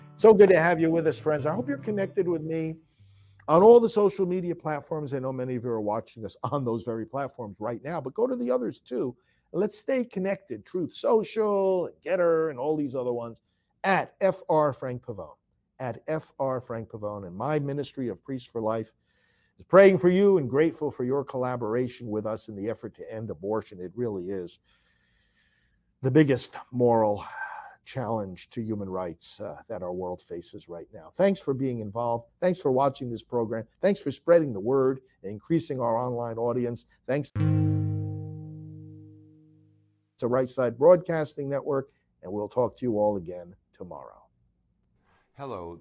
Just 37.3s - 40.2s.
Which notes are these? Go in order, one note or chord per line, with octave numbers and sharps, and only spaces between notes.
G#2 D#3